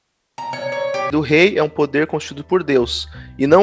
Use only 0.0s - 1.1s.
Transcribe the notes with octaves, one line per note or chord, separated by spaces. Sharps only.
A#5
C#5
C#5
G4